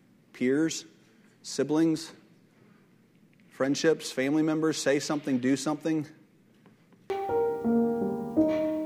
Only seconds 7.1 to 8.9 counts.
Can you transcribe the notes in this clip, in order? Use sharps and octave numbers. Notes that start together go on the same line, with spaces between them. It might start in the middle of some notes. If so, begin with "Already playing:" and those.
Already playing: G4
A#4
A#3
G3
D#4